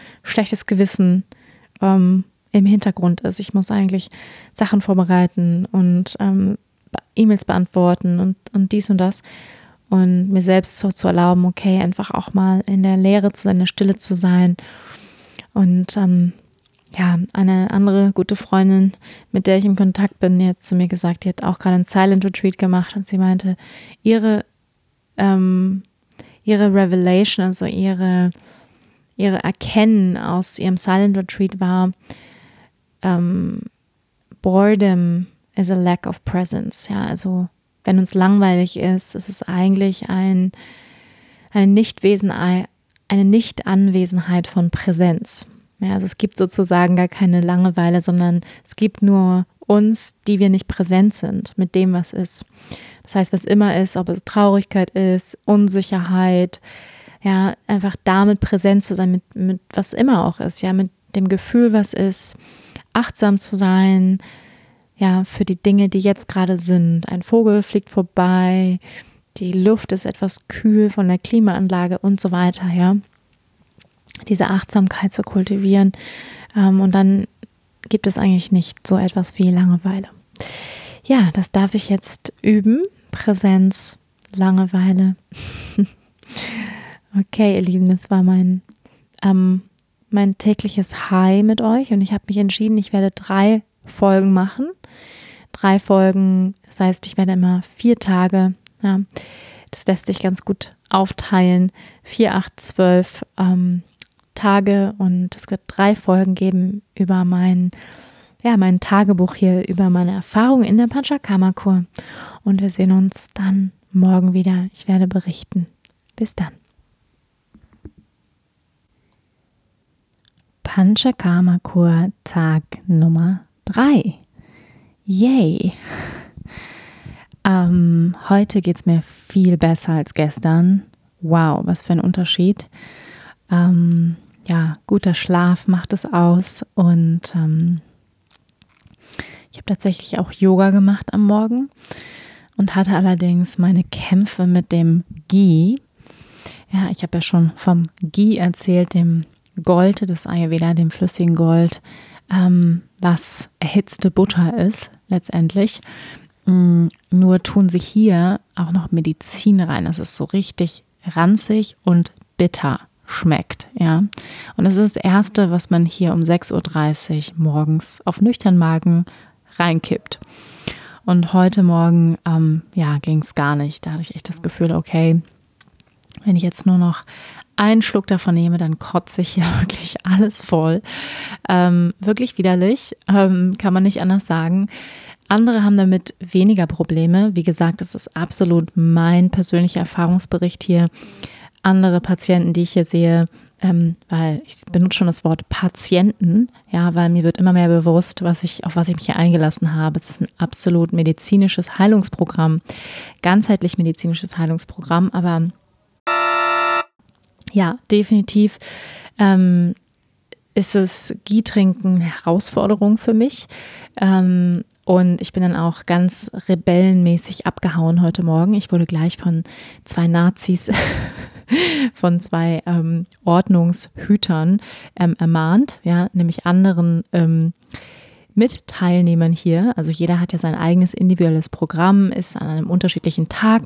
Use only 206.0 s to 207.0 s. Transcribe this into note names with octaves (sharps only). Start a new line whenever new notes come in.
F4 D5 E5 A5 A#5 E6